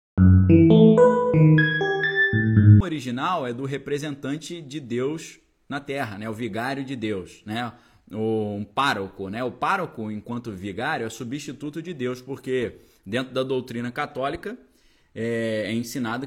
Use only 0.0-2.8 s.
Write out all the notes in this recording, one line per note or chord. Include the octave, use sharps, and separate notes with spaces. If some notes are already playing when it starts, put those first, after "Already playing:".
F#2
E3
A3
B4
D#3
G#6
G4
A6
A2
G#2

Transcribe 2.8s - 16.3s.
original é do representante de Deus na terra, né? o vigário de Deus. Né? Um pároco, né? O pároco, enquanto vigário, é substituto de Deus, porque dentro da doutrina católica é, é ensinado